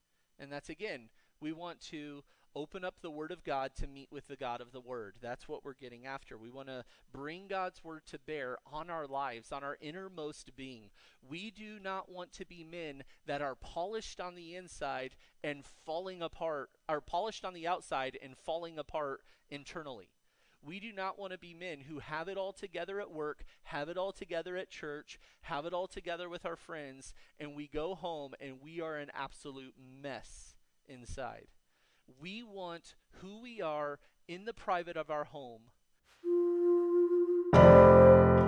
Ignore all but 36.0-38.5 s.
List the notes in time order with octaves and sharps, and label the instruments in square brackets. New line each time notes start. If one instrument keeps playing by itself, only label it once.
[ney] F4
[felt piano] F1 D5 B5 [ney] C5